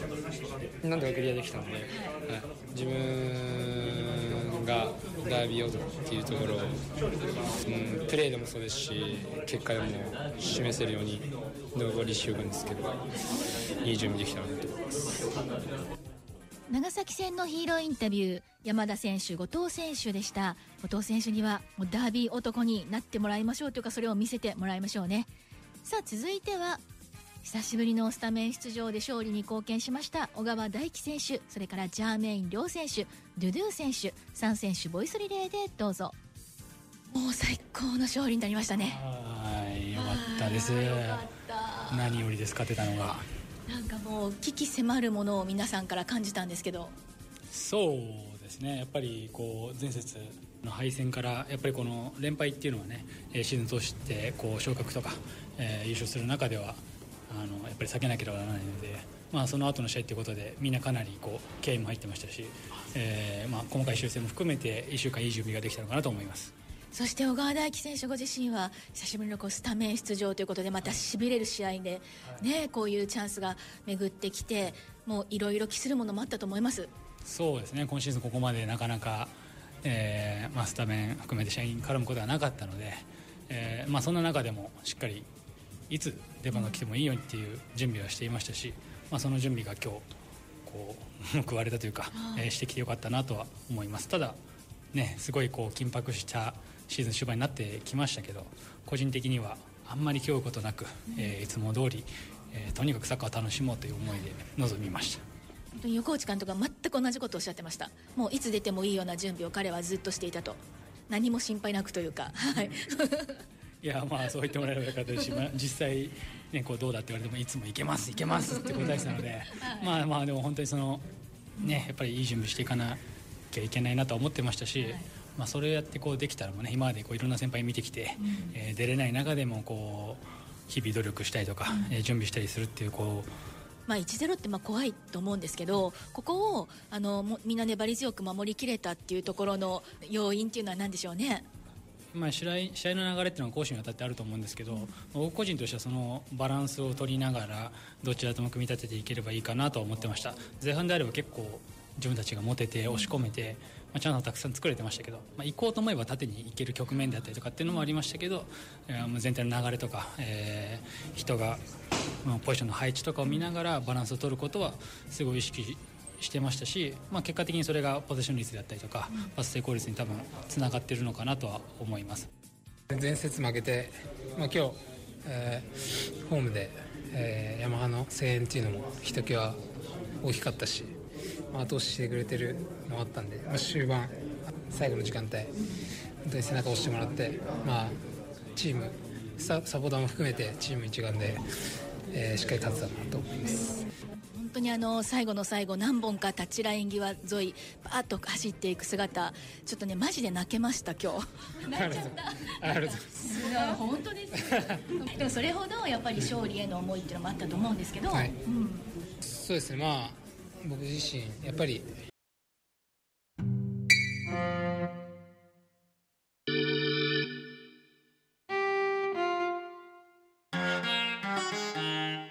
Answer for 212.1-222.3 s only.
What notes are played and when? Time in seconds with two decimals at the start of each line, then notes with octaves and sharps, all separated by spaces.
213.38 G2 B2
213.90 B6 C#7 D7
214.26 F3
216.47 D3 B3 D#4 G4 A4
218.49 G4
219.15 F4
220.53 F2
220.83 A#3
221.23 G3
221.36 F#4
221.52 G#3
221.75 D#3